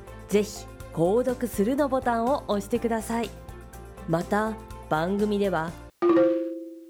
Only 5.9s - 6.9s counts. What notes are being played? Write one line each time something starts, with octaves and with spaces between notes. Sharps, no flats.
F4
E4
C5